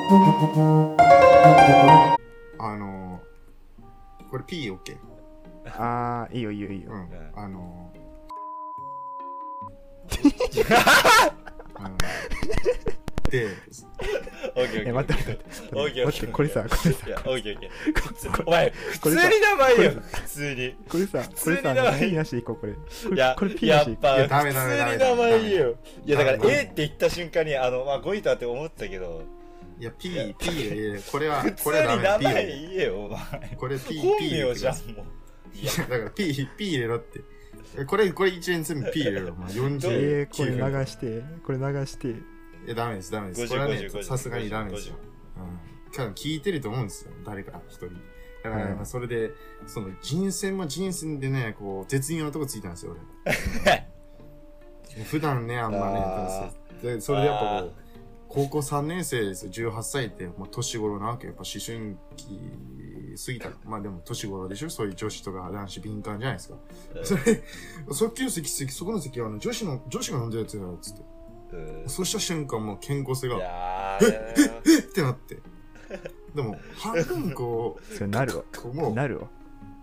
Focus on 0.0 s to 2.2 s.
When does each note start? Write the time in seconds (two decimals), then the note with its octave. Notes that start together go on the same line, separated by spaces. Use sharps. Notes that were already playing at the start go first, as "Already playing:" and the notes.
Already playing: A#5
0.09 G3
0.24 D#3
0.39 D#3
0.54 D#3
0.99 F5
1.10 C#5
1.22 C5
1.33 C#5
1.43 D#3 F5
1.58 G5
1.66 C#3
1.80 C#3
1.88 D#3 A#5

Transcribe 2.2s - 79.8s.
あ、あのー、これ P OK。あーいいよいいよいいよ、うんん。あのうんで、オッケーオッケー。え待って待って待ってオッケーオッケー待ってこれさこれさいや、オッケーオッケー。普通お前、普通に名前よ、普通に。これさこ通にれさ名前ピーなしでいこうこれこれいや、これピーなしでいこやっぱ、いやダメダメダメ普通に名前言えよ。いや、だから、ダメ A って言った瞬間に、あの、まあ、ゴイタって思ってたけど、いや、P、P で入れる。これは、 普通これはに名ダメ。P 前で。言えよ、お前。これ P、本 P 入れ名じゃんてください。、もう。いや、だから P、P 入れろって。えこれ、これ一連全部 P 入れろ。まあ、 う49えー、これ分。流してこれ流していや、ダメです、ダメです。50これはね50 50、さすがにダメですよ。うん。多分聞いてると思うんですよ。誰か一人。だから、はいまあそれで、その人選も人選でね、こう、絶妙なとこついたんですよ、俺。普段ね、あんまあね、でそれでやっぱこう、高校3年生ですよ、18歳って、まあ、年頃なわけよ。やっぱ思春期過ぎた。まあでも年頃でしょ？そういう女子とか男子敏感じゃないですか。それ、そっきの席、席、そこの席はあの女子の、女子が飲んでるやつやろ、つって。うんそうした瞬間もう健康性いが、やー、えってなって。でも、半分こそれなるわう、こうもう、なるわ